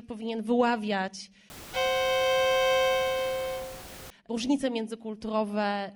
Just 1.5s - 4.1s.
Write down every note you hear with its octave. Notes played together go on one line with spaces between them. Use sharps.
C5 F#5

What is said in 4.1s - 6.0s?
różnice międzykulturowe